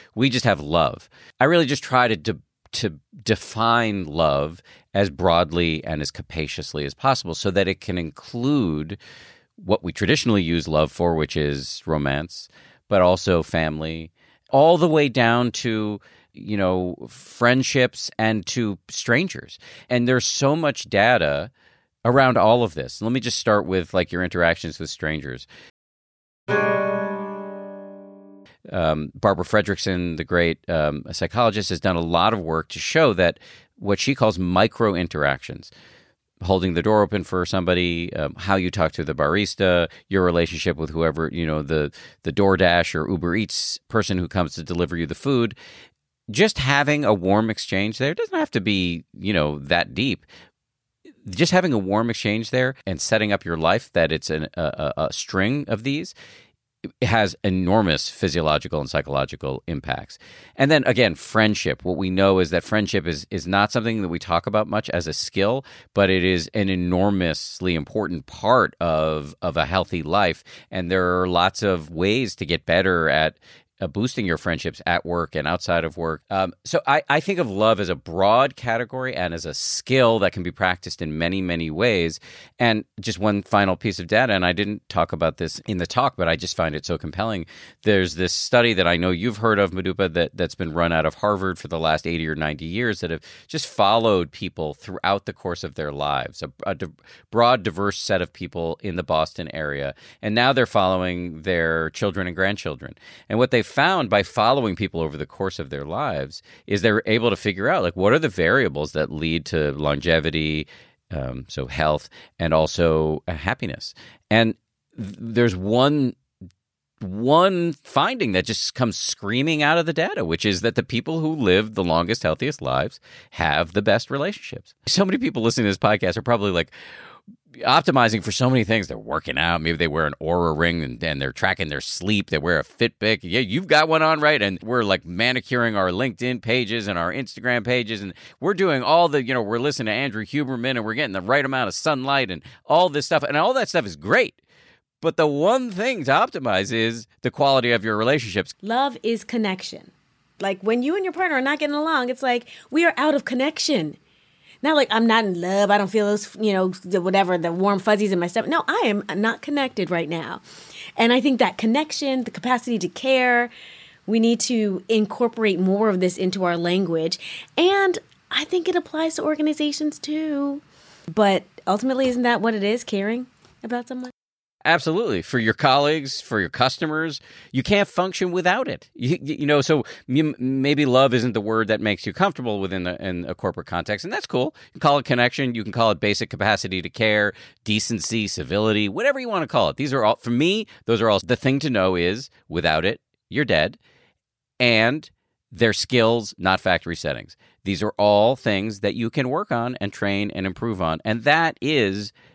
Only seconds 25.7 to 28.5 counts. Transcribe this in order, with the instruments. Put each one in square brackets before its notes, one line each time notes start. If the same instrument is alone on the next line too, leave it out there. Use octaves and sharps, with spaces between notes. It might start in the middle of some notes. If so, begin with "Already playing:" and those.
[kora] G3 G#3 D4 C#5